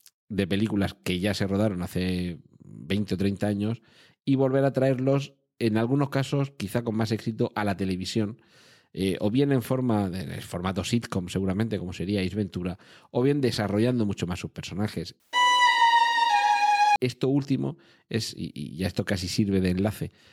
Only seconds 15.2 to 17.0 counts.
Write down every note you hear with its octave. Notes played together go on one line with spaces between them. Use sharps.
B5
A#5
G#5